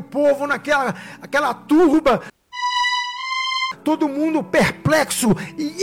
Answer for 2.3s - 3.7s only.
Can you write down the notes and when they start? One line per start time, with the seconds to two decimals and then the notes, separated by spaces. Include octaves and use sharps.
2.51 B5
3.15 C6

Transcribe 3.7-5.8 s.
todo mundo perplexo e